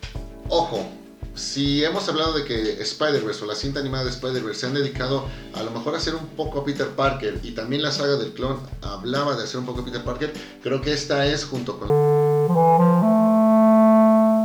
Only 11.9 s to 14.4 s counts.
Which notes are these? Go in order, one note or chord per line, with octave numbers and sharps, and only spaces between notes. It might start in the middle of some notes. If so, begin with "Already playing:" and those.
Already playing: D3
F3
E3
F3
A3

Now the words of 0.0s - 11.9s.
ojo, si hemos hablado de que Spider-Verse o la cinta animada de Spider-Verse se han dedicado a lo mejor a hacer un poco a Peter Parker y también la saga del clon hablaba de hacer un poco a Peter Parker, creo que esta es, junto con